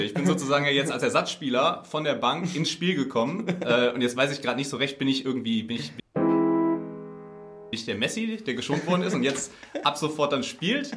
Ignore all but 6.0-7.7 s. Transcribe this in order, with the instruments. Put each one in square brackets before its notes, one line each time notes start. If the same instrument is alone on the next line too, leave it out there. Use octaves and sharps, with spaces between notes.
[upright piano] E3 G#3 C4 D#4 [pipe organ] E4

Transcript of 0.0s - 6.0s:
Ich bin sozusagen ja jetzt als Ersatzspieler von der Bank ins Spiel gekommen. Äh, und jetzt weiß ich gerade nicht so recht, bin ich irgendwie, bin ich, bin